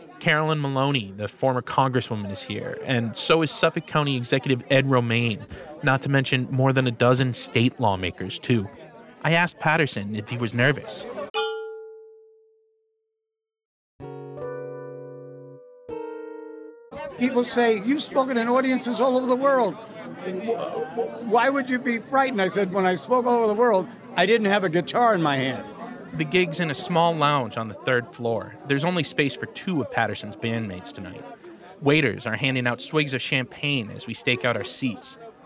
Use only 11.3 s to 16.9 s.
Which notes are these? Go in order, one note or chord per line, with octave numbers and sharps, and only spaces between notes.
A4 G#5 D6 F6 G7
C#3 F#4 A#4
B4 D5
D#4 A4 A#4 C5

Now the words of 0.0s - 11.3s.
Carolyn Maloney, the former congresswoman, is here, and so is Suffolk County Executive Ed Romaine, not to mention more than a dozen state lawmakers, too. I asked Paterson if he was nervous.